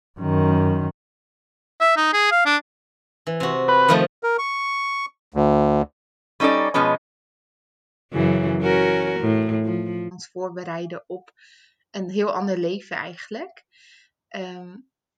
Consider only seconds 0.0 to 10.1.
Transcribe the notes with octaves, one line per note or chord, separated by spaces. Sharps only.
F#2 D#3
E5
D#4
G#4
F5
D4
E3
C3 F#4
B4
D#3 F3 A3
A#4
C#6
D2
G3 C#4 D#4 A4 D5
B2 F3 G#3 B3 C#4
F#2 C#3 E3
C#4 F#4 A#4
A2
F3